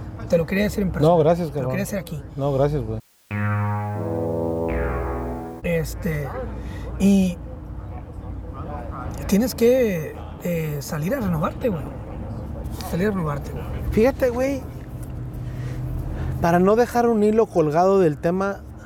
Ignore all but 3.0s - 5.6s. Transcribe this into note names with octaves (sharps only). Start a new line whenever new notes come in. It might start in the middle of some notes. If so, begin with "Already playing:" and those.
G#2
E2
B1